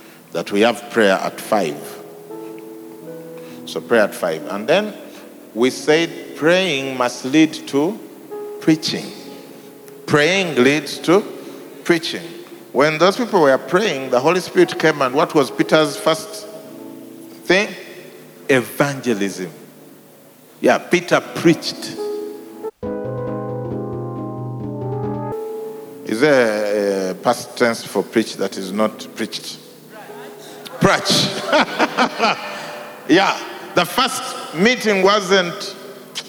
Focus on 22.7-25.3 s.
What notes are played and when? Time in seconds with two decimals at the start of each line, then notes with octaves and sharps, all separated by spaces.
22.83 G#3 C4 D#4 B4
23.04 B2 C5
23.18 B4
23.27 G#3 C4 D#4 C5
23.49 B2 B4
23.65 F4
23.71 G#3 C4 D#4 G4
23.93 B2 F4
24.16 G#3 C4 D#4
24.37 B2
24.60 G#3 D4
24.81 B2 G4
24.92 G#4
25.03 G#3 D4 G#4
25.14 G#4